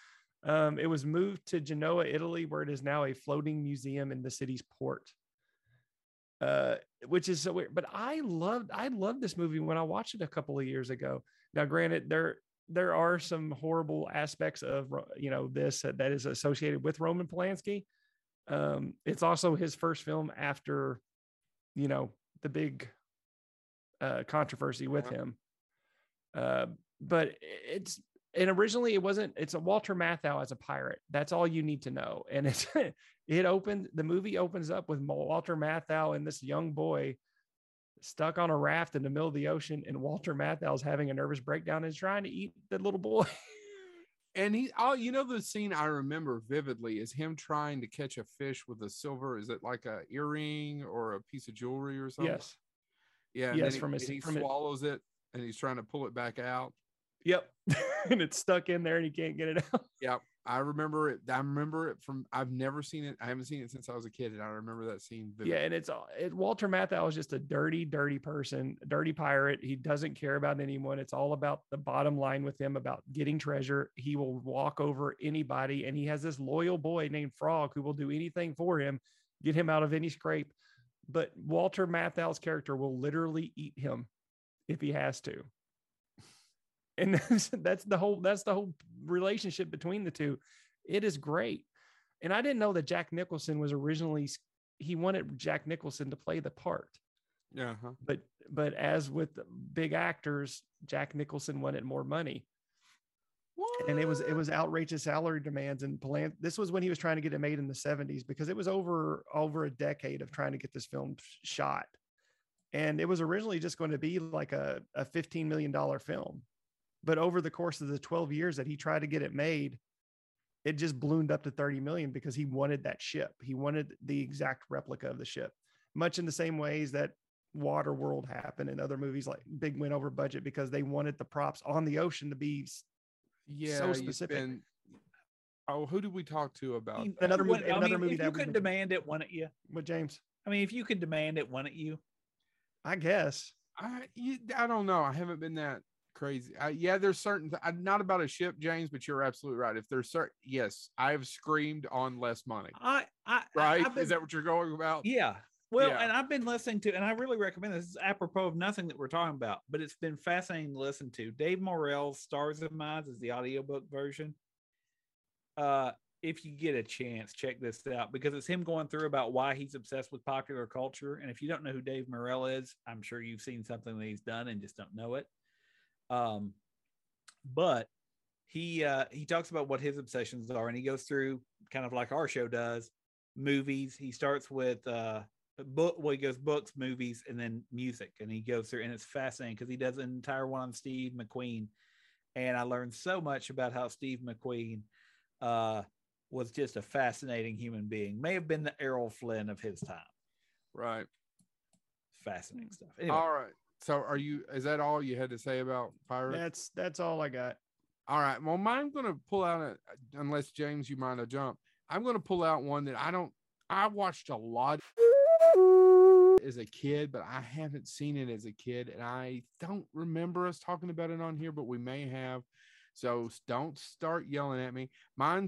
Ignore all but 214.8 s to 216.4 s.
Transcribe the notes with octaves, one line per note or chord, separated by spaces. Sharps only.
A#4
C#5
E5
E5
F#4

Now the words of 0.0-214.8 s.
Um, it was moved to Genoa, Italy, where it is now a floating museum in the city's port. Uh, which is so weird. But I loved I loved this movie when I watched it a couple of years ago. Now, granted, there there are some horrible aspects of you know this that is associated with Roman Polanski. Um, it's also his first film after, you know, the big uh, controversy with Yeah. him. Uh, but it's and originally it wasn't. It's a Walter Matthau as a pirate. That's all you need to know. And it's it opened. The movie opens up with Walter Matthau and this young boy stuck on a raft in the middle of the ocean, and Walter Matthau's having a nervous breakdown and is trying to eat the little boy. And he, oh, you know, the scene I remember vividly is him trying to catch a fish with a silver. Is it like a earring or a piece of jewelry or something? yes. Yeah. and Yes, he, from his- he from swallows it and he's trying to pull it back out. Yep. and it's stuck in there, and he can't get it out. Yep. I remember it. I remember it from, I've never seen it. I haven't seen it since I was a kid. And I remember that scene. Yeah, and it's all- it, Walter Matthau is just a dirty, dirty person, a dirty pirate. He doesn't care about anyone. It's all about the bottom line with him about getting treasure. He will walk over anybody, and he has this loyal boy named Frog who will do anything for him, get him out of any scrape. But Walter Matthau's character will literally eat him if he has to. And that's, that's the whole that's the whole relationship between the two. It is great. And I didn't know that Jack Nicholson was originally he wanted Jack Nicholson to play the part. Yeah. huh. But but as with big actors, Jack Nicholson wanted more money. And it was it was outrageous salary demands and plan. This was when he was trying to get it made in the 70s because it was over over a decade of trying to get this film shot. And it was originally just going to be like a, a $15 million film. But over the course of the 12 years that he tried to get it made, it just ballooned up to 30 million because he wanted that ship. He wanted the exact replica of the ship, much in the same ways that Waterworld happened and other movies like Big Win over budget because they wanted the props on the ocean to be Yeah. so specific. spend- oh, who did we talk to about that? Another you movie- wouldn't- I mean, movie If that you could have- demand it, wouldn't you? with James. I mean, if you could demand it, wouldn't you? I guess. I you, I don't know. I haven't been that crazy. I, yeah, there's certain. Th- I'm not about a ship, James, but you're absolutely right. If there's certain, yes, I have screamed on less money. I, I, Right? I've been- Is that what you're going about? Yeah. Well, Yeah. and I've been listening to, and I really recommend this. Is apropos of nothing that we're talking about, but it's been fascinating to listen to. Dave Morell's Stars of Minds is the audiobook version. Uh, if you get a chance, check this out because it's him going through about why he's obsessed with popular culture. And if you don't know who Dave Morell is, I'm sure you've seen something that he's done and just don't know it. Um, but he uh he talks about what his obsessions are, and he goes through kind of like our show does movies. He starts with uh book well, he goes books, movies, and then music, and he goes through, and it's fascinating because he does an entire one on Steve McQueen, and I learned so much about how Steve McQueen uh was just a fascinating human being. May have been the Errol Flynn of his time. Right. Fascinating stuff. Anyway, All right. So, are you? Is that all you had to say about pirates? That's that's all I got. All right. Well, mine's going to pull out a, unless James, you mind a jump. I'm going to pull out one that I don't, I watched a lot